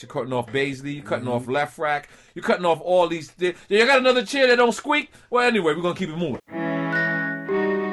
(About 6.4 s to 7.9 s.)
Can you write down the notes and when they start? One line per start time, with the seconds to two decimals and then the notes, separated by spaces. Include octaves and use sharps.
6.51 E3 G#3 C#4
6.93 F#6 A#6
7.49 G3 D#4 F#4 G4